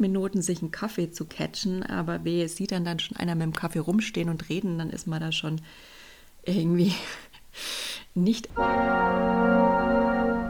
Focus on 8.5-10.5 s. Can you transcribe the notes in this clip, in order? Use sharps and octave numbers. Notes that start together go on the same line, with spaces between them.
F#3 A#3 C4 A#4 A#5 F6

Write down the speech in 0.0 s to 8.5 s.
Minuten sich einen Kaffee zu catchen, aber wehe, sieht dann dann schon einer mit dem Kaffee rumstehen und reden, dann ist man da schon irgendwie nicht